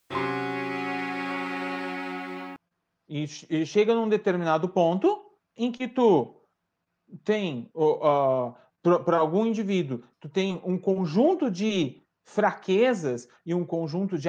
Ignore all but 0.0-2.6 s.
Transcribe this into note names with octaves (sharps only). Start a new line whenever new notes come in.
C3 F#3 C#4 C6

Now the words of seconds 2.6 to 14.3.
E, e chega num determinado ponto em que tu tem uh, para algum indivíduo, tu tem um conjunto de fraquezas e um conjunto de